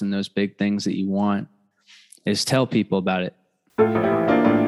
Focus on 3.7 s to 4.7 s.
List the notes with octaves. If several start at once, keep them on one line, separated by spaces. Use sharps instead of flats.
A2 F4 A4
A#1
E4 G4
E3
A#3 D4 F4
A2 D4 F4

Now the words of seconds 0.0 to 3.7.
and those big things that you want is tell people about it.